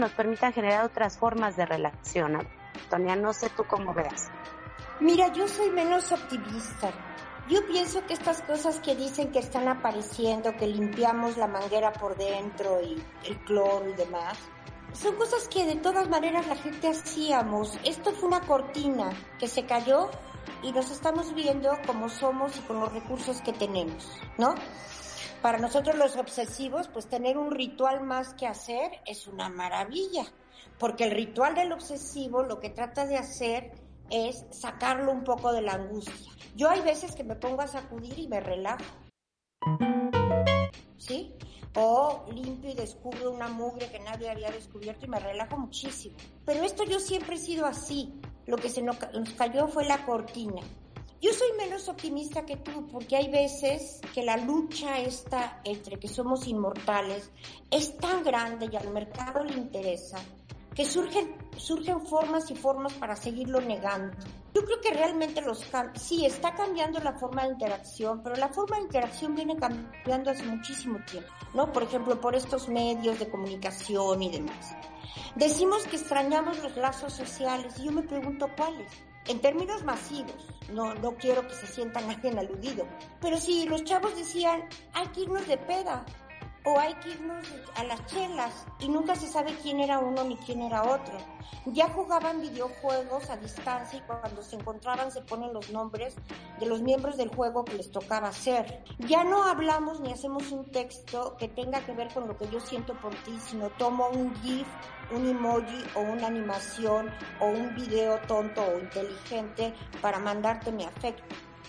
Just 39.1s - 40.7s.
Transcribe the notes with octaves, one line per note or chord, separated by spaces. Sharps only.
D#3 B5
A#3 B3 G5
C#2 G2 A#4 B4
F#2 E5
C#5 C6 C#6